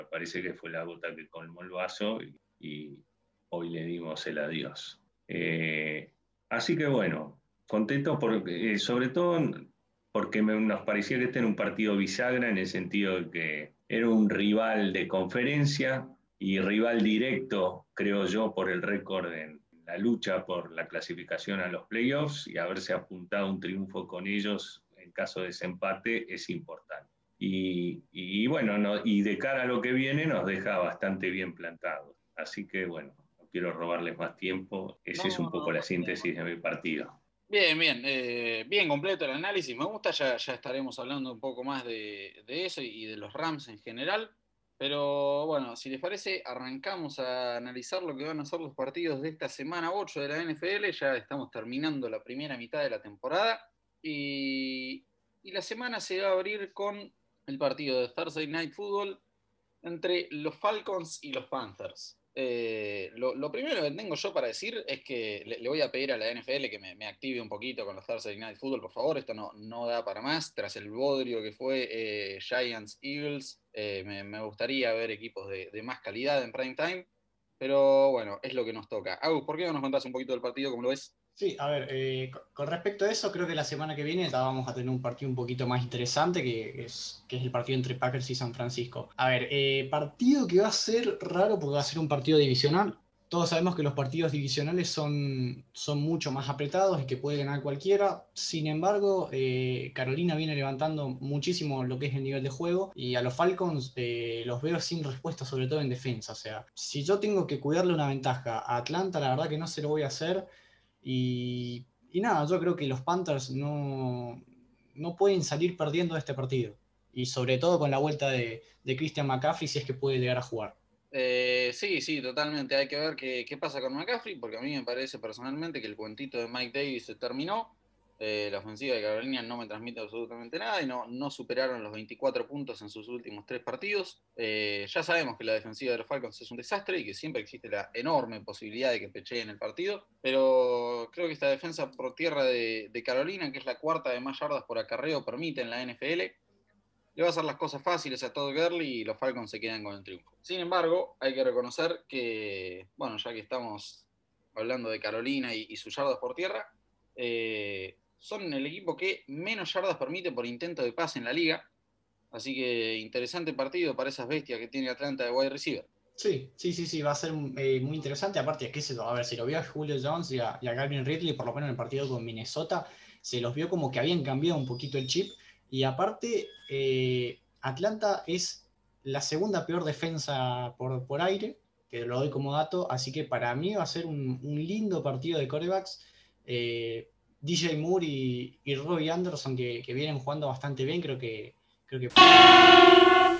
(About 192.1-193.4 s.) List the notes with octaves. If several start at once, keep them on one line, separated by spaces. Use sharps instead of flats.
F4 F#4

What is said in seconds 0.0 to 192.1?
me parece que fue la gota que colmó el vaso y, hoy le dimos el adiós. Eh, así que bueno, contento porque, eh, sobre todo porque nos parecía que este era un partido bisagra en el sentido de que era un rival de conferencia y rival directo, creo yo, por el récord en la lucha por la clasificación a los playoffs y haberse apuntado un triunfo con ellos en caso de desempate es importante. Y, bueno, y de cara a lo que viene nos deja bastante bien plantados. Así que bueno, no quiero robarles más tiempo. Esa es un poco la síntesis de mi partido. Bien, bien, eh, bien completo el análisis, me gusta, ya, estaremos hablando un poco más de, eso y de los Rams en general, pero bueno, si les parece, arrancamos a analizar lo que van a ser los partidos de esta semana 8 de la NFL, ya estamos terminando la primera mitad de la temporada. Y la semana se va a abrir con el partido de Thursday Night Football entre los Falcons y los Panthers. Eh, lo, primero que tengo yo para decir es que le, voy a pedir a la NFL que me, active un poquito con los Thursday Night Football, por favor, esto no, no da para más. Tras el bodrio que fue eh, Giants Eagles, eh, me, gustaría ver equipos de, de, más calidad en prime time, pero bueno, es lo que nos toca. Agus, ¿por qué no nos contás un poquito del partido, como lo ves? Sí, a ver, eh, con respecto a eso, creo que la semana que viene vamos a tener un partido un poquito más interesante, que es, el partido entre Packers y San Francisco. A ver, eh, partido que va a ser raro porque va a ser un partido divisional. Todos sabemos que los partidos divisionales son, son mucho más apretados y que puede ganar cualquiera. Sin embargo, eh, Carolina viene levantando muchísimo lo que es el nivel de juego y a los Falcons los veo sin respuesta, sobre todo en defensa. O sea, si yo tengo que cuidarle una ventaja a Atlanta, la verdad que no se lo voy a hacer. Y, nada, yo creo que los Panthers no, no pueden salir perdiendo este partido. Y sobre todo con la vuelta de, Christian McCaffrey, si es que puede llegar a jugar. Eh, sí, sí, totalmente. Hay que ver qué, qué, pasa con McCaffrey, porque a mí me parece personalmente que el cuentito de Mike Davis se terminó. Eh, la ofensiva de Carolina no me transmite absolutamente nada y no, no superaron los 24 puntos en sus últimos tres partidos. Eh, ya sabemos que la defensiva de los Falcons es un desastre y que siempre existe la enorme posibilidad de que pecheen el partido, pero creo que esta defensa por tierra de, Carolina, que es la cuarta de más yardas por acarreo, permite en la NFL, le va a hacer las cosas fáciles a Todd Gurley y los Falcons se quedan con el triunfo. Sin embargo, hay que reconocer que, bueno, ya que estamos hablando de Carolina y, y sus yardas por tierra, eh, son el equipo que menos yardas permite por intento de pase en la liga. Así que interesante partido para esas bestias que tiene Atlanta de wide receiver. Sí, sí, sí, sí, va a ser eh, muy interesante. Aparte, qué sé yo, a ver, si lo vio a Julio Jones y a, y a Calvin Ridley, por lo menos en el partido con Minnesota, se los vio como que habían cambiado un poquito el chip. Y aparte, eh, Atlanta es la segunda peor defensa por, por, aire, que lo doy como dato, así que para mí va a ser un, un lindo partido de corebacks. Eh, DJ Moore y, y Robbie Anderson, que, vienen jugando bastante bien, creo que, creo que